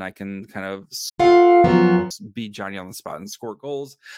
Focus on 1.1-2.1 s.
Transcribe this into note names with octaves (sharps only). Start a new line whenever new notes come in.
F4 A4 F5 F#5
F#2 F3 F#3 B3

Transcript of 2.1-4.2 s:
beat Johnny on the spot and score goals.